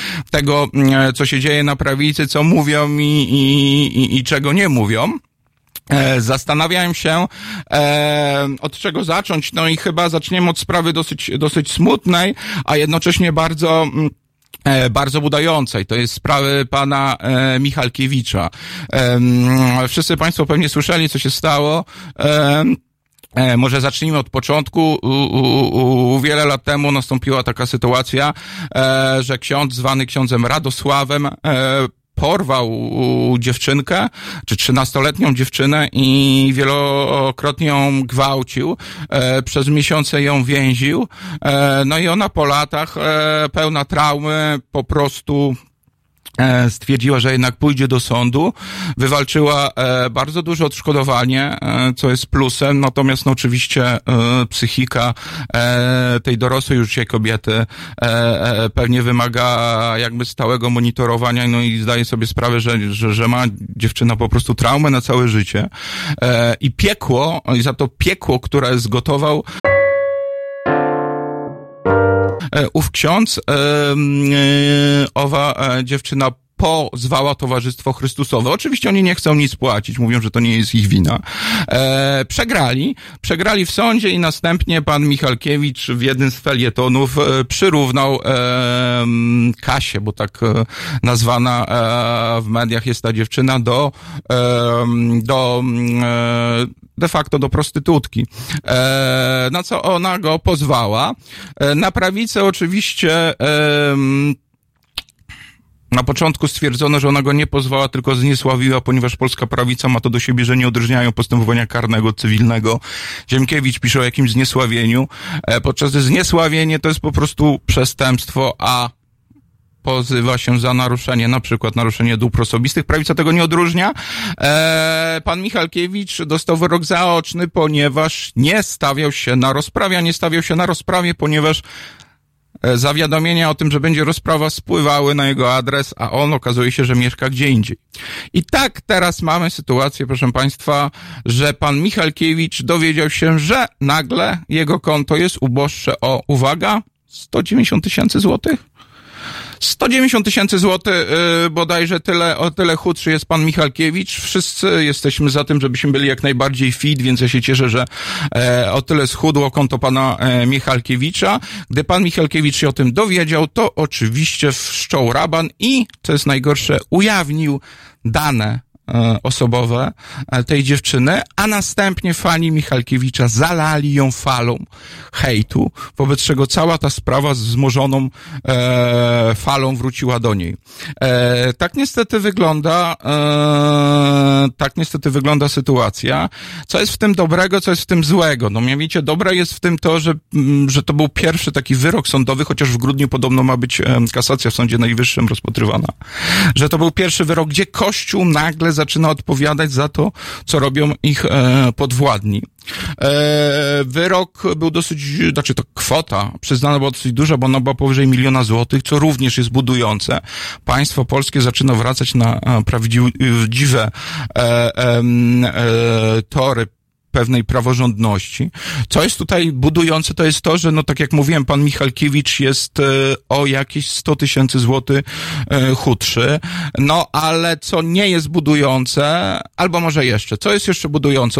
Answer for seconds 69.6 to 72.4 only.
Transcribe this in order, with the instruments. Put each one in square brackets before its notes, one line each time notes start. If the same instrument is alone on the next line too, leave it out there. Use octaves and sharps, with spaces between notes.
[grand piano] C#5 B6
[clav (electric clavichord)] D3 C4 F4
[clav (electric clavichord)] G2 G3 [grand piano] A#4